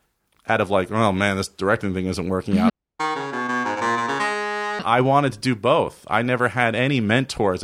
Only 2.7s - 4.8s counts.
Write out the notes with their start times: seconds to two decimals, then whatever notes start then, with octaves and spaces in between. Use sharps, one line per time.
3.00 D#3
3.16 C#3
3.32 B2
3.48 B2
3.65 G#2
3.76 G#2
3.81 A#2
3.97 A#2
4.08 C#3
4.20 G#3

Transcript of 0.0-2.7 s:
out of like, oh man, this directing thing isn't working out.